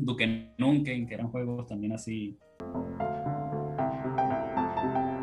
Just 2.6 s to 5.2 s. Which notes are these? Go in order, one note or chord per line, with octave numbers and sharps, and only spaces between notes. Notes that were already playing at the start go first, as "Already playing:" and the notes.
Already playing: F2 A3
F1
D2 F5
D3
D2
C2 G5
C3
G5
C2
F2 A5
A5
C3
G5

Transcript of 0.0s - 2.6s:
Duke Nukem, que eran juegos también así